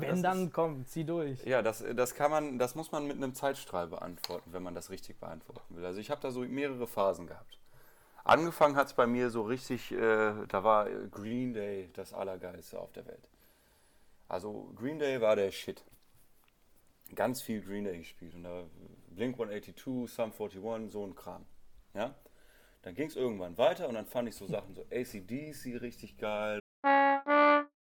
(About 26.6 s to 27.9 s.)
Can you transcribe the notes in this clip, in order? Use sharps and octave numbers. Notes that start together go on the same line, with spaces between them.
C#4
D4